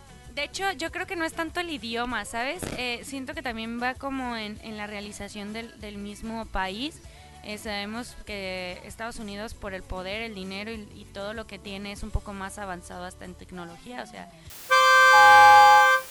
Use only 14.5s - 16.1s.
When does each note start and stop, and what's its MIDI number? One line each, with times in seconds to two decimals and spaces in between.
14.71 15.94 72
14.71 15.94 86
14.71 15.94 91
15.13 15.86 80